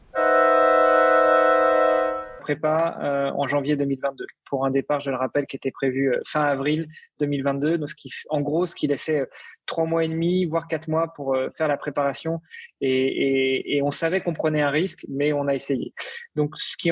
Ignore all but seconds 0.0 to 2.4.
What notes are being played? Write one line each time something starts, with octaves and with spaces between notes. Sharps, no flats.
D#4 B4 C5 D#5 E5 F#5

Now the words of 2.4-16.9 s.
prépa euh, en janvier 2022 pour un départ, je le rappelle, qui était prévu euh, fin avril 2022. Donc, ce qui, en gros, ce qui laissait euh, trois mois et demi, voire quatre mois pour faire la préparation. Et, et, et on savait qu'on prenait un risque, mais on a essayé. Donc, ce qui